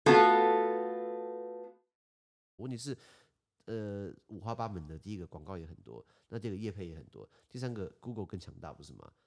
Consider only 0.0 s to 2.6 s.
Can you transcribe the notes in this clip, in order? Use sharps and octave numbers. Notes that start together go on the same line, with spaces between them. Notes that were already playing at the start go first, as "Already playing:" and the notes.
A3 B3 F4 F#4 A4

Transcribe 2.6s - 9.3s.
问题是。呃，五花八门的，第一个广告也很多，那这个业配也很多。第三个，Google 更强大，不是吗？